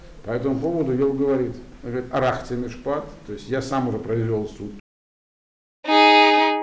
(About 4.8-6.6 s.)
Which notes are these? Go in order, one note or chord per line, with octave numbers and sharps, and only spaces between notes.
D#4 G#4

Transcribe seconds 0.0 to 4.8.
По этому поводу Йов говорит, говорит, арахте мешпат, то есть я сам уже произвел суд,